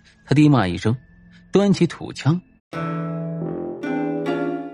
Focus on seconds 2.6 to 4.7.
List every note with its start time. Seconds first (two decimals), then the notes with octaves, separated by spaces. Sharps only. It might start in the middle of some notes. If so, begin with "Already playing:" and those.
2.73 E2 D3 E3
3.40 F1
3.83 E2 C4 D4
4.26 C#4 D4 F4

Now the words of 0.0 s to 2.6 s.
他低骂一声，端起土枪